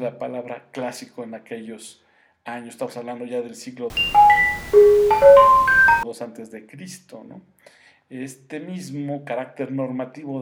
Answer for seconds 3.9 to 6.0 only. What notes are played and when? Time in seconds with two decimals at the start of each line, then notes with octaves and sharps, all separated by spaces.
3.97 F7
4.15 G#5
4.30 B6
4.73 G#4
5.11 A5
5.22 C#5
5.37 C6
5.68 G6
5.88 A#5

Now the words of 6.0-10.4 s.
II antes de Cristo, ¿no? Este mismo carácter normativo